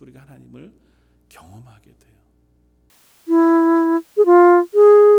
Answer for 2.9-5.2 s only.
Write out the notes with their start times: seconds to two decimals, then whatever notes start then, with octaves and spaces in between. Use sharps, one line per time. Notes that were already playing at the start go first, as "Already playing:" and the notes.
3.28 E4
4.17 G#4
4.26 F4
4.74 G#4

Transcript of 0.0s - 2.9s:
우리가 하나님을 경험하게 돼요.